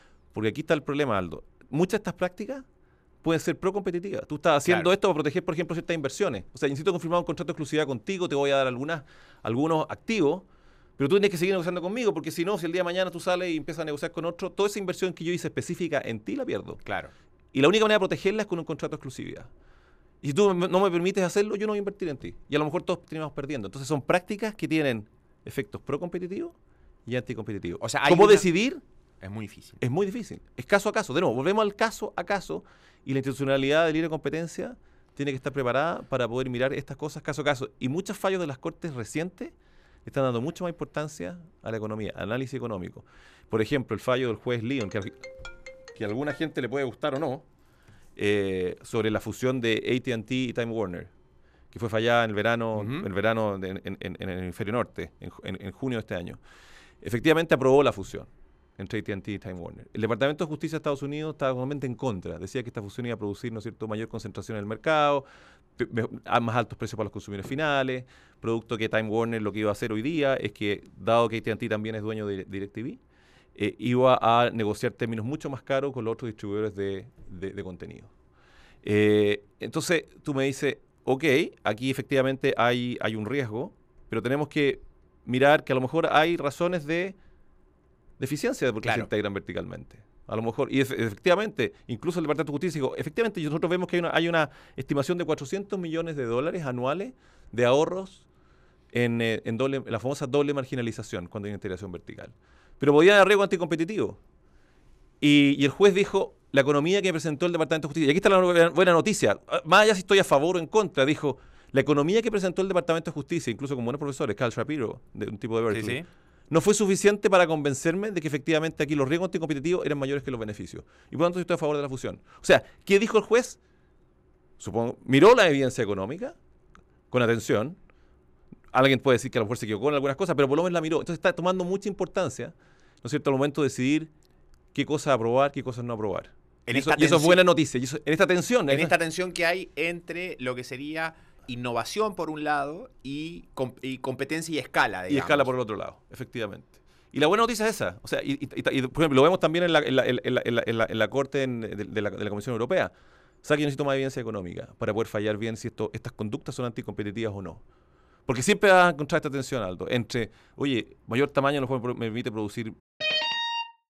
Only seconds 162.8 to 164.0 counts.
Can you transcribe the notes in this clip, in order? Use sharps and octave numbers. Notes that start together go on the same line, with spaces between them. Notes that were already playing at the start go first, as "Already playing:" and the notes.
D#5
D#5
A#5
A#5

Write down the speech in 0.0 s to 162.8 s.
Porque aquí está el problema, Aldo. Muchas de estas prácticas pueden ser pro-competitivas. Tú estás haciendo esto para proteger, por ejemplo, ciertas inversiones. O sea, necesito confirmar un contrato de exclusividad contigo, te voy a dar algunas, algunos activos pero tú tienes que seguir negociando conmigo, porque si no, si el día de mañana tú sales y empiezas a negociar con otro, toda esa inversión que yo hice específica en ti la pierdo. Claro. Y la única manera de protegerla es con un contrato de exclusividad. Y si tú no me permites hacerlo, yo no voy a invertir en ti. Y a lo mejor todos terminamos perdiendo. Entonces son prácticas que tienen efectos pro-competitivos y anticompetitivos. O sea, ¿Cómo decidir? Es muy difícil. Es muy difícil. Es caso a caso. De nuevo, volvemos al caso a caso y la institucionalidad de libre competencia tiene que estar preparada para poder mirar estas cosas caso a caso. Y muchos fallos de las cortes recientes están dando mucha más importancia a la economía, análisis económico. Por ejemplo, el fallo del juez Leon, que, que a alguna gente le puede gustar o no, eh, sobre la fusión de ATT y Time Warner, que fue fallada en el verano, el verano en, el hemisferio norte, en, junio de este año. Efectivamente aprobó la fusión entre AT&T y Time Warner. El Departamento de Justicia de Estados Unidos estaba totalmente en contra. Decía que esta fusión iba a producir ¿no cierto? mayor concentración en el mercado, más altos precios para los consumidores finales, producto que Time Warner lo que iba a hacer hoy día es que, dado que AT&T también es dueño de DirecTV, eh, iba a negociar términos mucho más caros con los otros distribuidores de, contenido. Eh, entonces tú me dices, ok, aquí efectivamente hay, hay un riesgo, pero tenemos que mirar que a lo mejor hay razones de deficiencia de porque se integran verticalmente. A lo mejor, y efectivamente, incluso el Departamento de Justicia dijo, efectivamente nosotros vemos que hay una, hay una estimación de 400 millones de dólares anuales de ahorros en, eh, en, doble, la famosa doble marginalización cuando hay integración vertical. Pero podía haber riesgo anticompetitivo. Y, y, el juez dijo, la economía que presentó el Departamento de Justicia, y aquí está la buena noticia, más allá si estoy a favor o en contra, dijo, la economía que presentó el Departamento de Justicia, incluso con buenos profesores, Carl Shapiro, de un tipo de Berkeley, no fue suficiente para convencerme de que efectivamente aquí los riesgos anticompetitivos eran mayores que los beneficios. Y por lo tanto estoy a favor de la fusión. O sea, ¿qué dijo el juez? Supongo, miró la evidencia económica con atención. Alguien puede decir que a lo mejor se equivocó en algunas cosas, pero por lo menos la miró. Entonces está tomando mucha importancia, ¿no es cierto?, al momento de decidir qué cosas aprobar, qué cosas no aprobar. y, eso, es buena noticia. en esta tensión. En esta tensión que hay entre lo que sería innovación por un lado y, competencia y escala. Y escala por el otro lado, efectivamente. Y la buena noticia es esa. O sea, y, por ejemplo, lo vemos también en la, en la, Corte de, la, Comisión Europea. O sea, que yo necesito más evidencia económica para poder fallar bien si esto, estas conductas son anticompetitivas o no. Porque siempre vas a encontrar esta tensión, alto entre, oye, mayor tamaño me permite producir